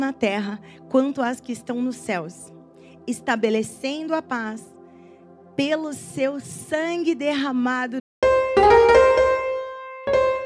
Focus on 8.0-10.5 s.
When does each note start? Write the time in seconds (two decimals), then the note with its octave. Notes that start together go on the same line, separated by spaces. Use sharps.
8.23 C5
8.57 G4
8.63 G#4
8.70 A#4
8.89 A#4
8.95 C5
9.17 C5
10.07 C#5
10.13 C5